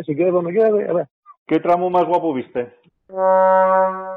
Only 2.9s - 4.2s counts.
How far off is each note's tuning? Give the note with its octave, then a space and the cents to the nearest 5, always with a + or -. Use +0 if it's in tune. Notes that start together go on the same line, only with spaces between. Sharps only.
F#3 +30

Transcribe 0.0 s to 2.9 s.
si llueve o no llueve, a ver. ¿Qué tramo más guapo viste?